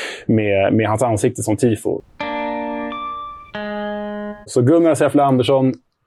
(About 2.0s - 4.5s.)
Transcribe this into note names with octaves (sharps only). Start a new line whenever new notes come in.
A#3 D4
D6
G#3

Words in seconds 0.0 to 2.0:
med, med hans ansikte som tifo.